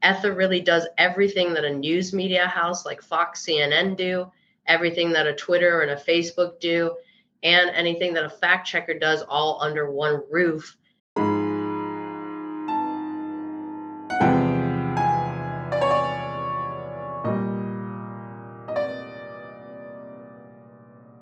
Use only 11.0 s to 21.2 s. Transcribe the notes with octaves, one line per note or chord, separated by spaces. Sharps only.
G#2 F3 G#3 B5
A5
F#5
E2 C3 F3 G#3 G5
G#5
D5
C#5
D5
A#2 G3 D#5
D#5
D5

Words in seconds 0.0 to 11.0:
Etha really does everything that a news media house like Fox, CNN do, everything that a Twitter and a Facebook do, and anything that a fact checker does all under one roof